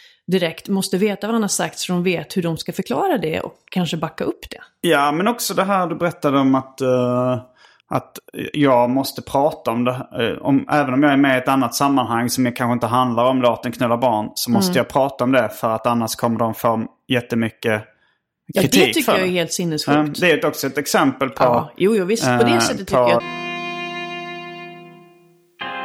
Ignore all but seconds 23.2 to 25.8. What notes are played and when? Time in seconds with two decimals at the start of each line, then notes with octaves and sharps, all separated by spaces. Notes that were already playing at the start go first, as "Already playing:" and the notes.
Already playing: E3 G3 B3 E4 F4
25.61 G3 C4 F4 G#4 C5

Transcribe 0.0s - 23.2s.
direkt, måste veta vad han har sagt så de vet hur de ska förklara det och kanske backa upp det. Ja, men också det här du berättade om att, eh, att jag måste prata om det. eh, om, även om jag är med i ett annat sammanhang som kanske inte handlar om låten knulla barn. Så måste Mm. jag prata om det för att annars kommer de få jättemycket Ja, kritik det tycker för jag är helt Ja, sinnessjukt. Det är också ett exempel på, Ja, jo, jo, visst. På eh, det sättet tycker på jag